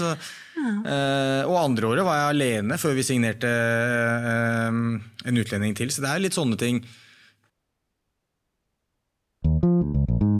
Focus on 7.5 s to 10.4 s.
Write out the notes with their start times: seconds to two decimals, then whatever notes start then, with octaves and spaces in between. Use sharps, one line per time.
9.44 D#2
9.63 F3
9.81 D2
9.94 C#2
10.08 A#1
10.21 G#2